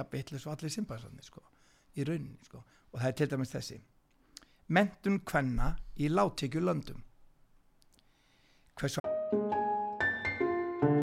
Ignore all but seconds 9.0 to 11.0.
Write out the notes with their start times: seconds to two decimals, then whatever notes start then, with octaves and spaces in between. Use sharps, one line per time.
9.04 D#5
9.32 G#3
9.52 G#5
10.00 A6
10.25 C7
10.40 F4
10.82 D3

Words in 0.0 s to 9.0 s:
jafn eitthvað svo allir simbansandi sko í rauninni sko. og það er til dæmis þessi. Mentun kvenna í láttekju löndum hversu